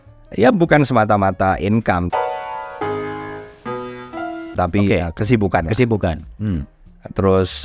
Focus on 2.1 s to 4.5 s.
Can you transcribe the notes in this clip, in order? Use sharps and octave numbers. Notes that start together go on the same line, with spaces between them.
A#4 B4 C#5 D#5 F#5 A5
G#1 D#4 G#4
B2
E4 F5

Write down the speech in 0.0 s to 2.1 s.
Ya bukan semata-mata income